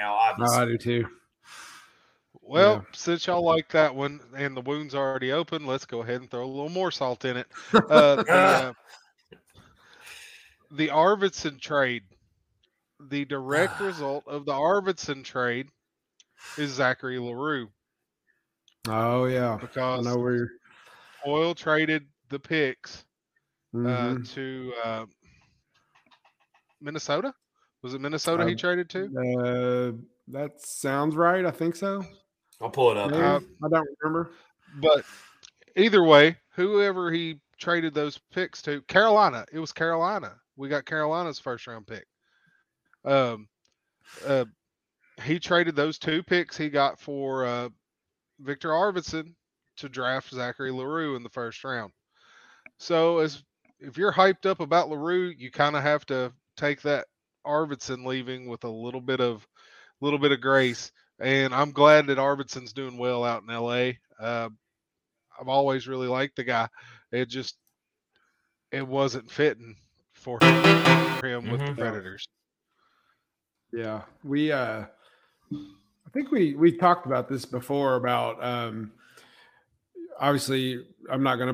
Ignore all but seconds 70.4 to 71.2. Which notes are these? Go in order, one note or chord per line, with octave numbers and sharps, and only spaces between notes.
C3 E3
E3 G3
C3 E3